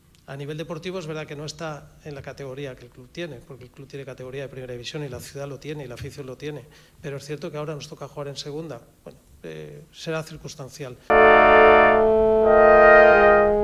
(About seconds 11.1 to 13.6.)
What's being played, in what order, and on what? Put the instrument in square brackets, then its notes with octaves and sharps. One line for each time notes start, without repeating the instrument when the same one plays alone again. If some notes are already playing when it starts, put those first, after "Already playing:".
Already playing: [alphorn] A3 [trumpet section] D#4 F#4 A4 D5 F5
[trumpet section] F4 A#4 D#5 G5
[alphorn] G#3